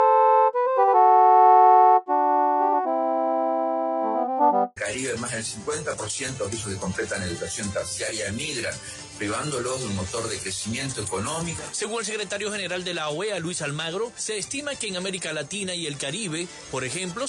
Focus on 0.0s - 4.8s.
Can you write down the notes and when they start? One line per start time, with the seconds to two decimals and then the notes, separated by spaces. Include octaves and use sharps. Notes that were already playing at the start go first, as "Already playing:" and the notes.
Already playing: A4 C5
0.54 B4
0.66 C5
0.77 G4 B4
0.87 B4
0.93 F#4 A4
2.08 D4 F#4
2.60 G4
2.72 F#4
2.85 C4 E4
4.02 A3
4.15 B3
4.27 C4
4.39 B3 D4
4.52 G3 B3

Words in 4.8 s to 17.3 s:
Caribe, más del 50% de aquellos que completan educación terciaria emigran privándolos de un motor de crecimiento económico. Según el secretario general de la OEA, Luis Almagro, se estima que en América Latina y el Caribe, por ejemplo,